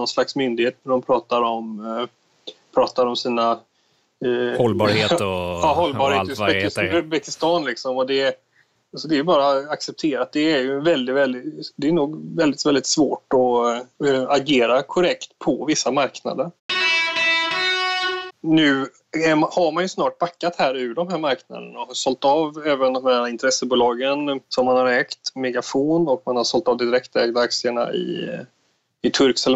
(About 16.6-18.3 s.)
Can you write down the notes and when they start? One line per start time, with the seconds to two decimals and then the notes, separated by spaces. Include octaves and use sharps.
16.70 F#4
16.80 E4
17.17 E4
17.52 F#4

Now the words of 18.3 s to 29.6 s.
Nu har man ju snart backat här ur de här marknaderna och sålt av även de här intressebolagen som man har ägt, Megafon och man har sålt av de direktägda aktierna i eh, i Turkcell.